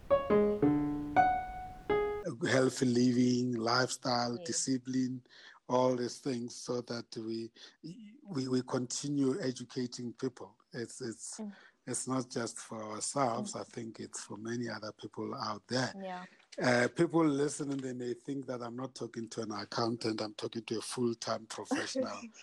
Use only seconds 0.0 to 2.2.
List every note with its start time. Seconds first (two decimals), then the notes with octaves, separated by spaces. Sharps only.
0.11 C#5
0.30 G#3
0.62 D3
1.16 F#5
1.90 G#4